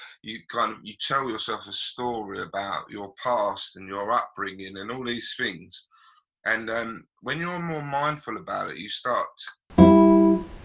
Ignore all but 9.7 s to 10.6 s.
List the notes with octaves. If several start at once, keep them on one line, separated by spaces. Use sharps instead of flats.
G3 E4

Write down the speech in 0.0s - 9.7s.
you kind of you tell yourself a story about your past and your upbringing and all these things and um, when you're more mindful about it you start to